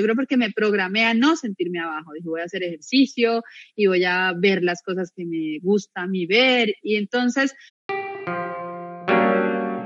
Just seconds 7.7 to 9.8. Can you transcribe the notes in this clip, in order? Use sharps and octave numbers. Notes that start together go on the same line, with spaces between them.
G4
F3
F#3 G3 A#3 C#4 D4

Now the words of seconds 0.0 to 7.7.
creo porque me programé a no sentirme abajo, dije voy a hacer ejercicio y voy a ver las cosas que me gusta a mí ver y entonces